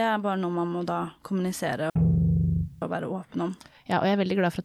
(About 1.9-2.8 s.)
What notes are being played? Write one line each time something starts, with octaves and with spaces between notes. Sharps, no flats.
F#1 C#2 B2 E3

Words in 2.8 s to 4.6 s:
og være åpen om. Ja, og jeg er veldig glad for